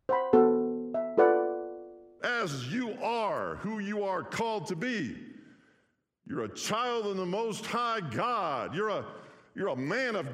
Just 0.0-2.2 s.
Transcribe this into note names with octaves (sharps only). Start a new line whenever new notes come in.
C5 F#5 B5
B3 F#4 A4
E5
F4 A4 B4 D5 F#5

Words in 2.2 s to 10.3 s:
as you are, who you are called to be. You're a child of the Most High God. You're a you're a man of